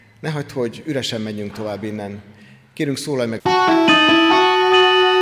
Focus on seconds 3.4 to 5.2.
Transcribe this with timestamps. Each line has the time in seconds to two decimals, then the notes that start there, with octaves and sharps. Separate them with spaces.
3.46 F#4 A5
3.68 E4
3.88 D#4 D#6 A6 D#7 F#7
4.09 E4
4.30 F#4 A5
4.72 D#6 A6 D#7 F#7